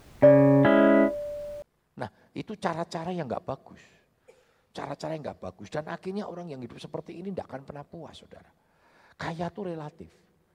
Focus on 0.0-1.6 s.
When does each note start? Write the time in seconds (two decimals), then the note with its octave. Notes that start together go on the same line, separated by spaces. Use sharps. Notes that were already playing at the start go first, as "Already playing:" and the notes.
0.22 C#3 D5
0.65 G#3 C#4 E4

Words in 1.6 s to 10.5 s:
Nah itu cara-cara yang gak bagus. Cara-cara yang gak bagus. Dan akhirnya orang yang hidup seperti ini tidak akan pernah puas saudara. Kaya itu relatif.